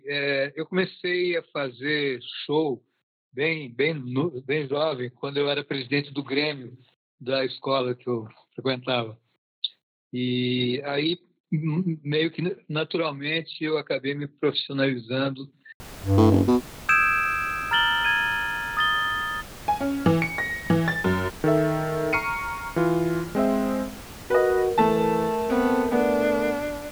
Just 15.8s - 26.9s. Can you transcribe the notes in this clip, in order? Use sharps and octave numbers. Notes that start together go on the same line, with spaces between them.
G2
A2
F#1
B2
D#6 E6 G6 G#6 D7 E7
A#5 F6 A6 F#7 G7
G#6 D#7
D#6 A6 G7
G#5
C#4
E3
C#7
A#6
E3
A6
F#2
D#3 A4 E5
A#5 C#6 F6 C7 C#7 D#7
E3 F4
G#3 C4 C5 E5
F#4 A#4 B4 D#5
E3 A3 A5
B3 C4
A3 B3 D4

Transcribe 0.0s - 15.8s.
É, eu comecei a fazer show bem, bem, bem jovem, quando eu era presidente do Grêmio da escola que eu frequentava. E aí, meio que naturalmente, eu acabei me profissionalizando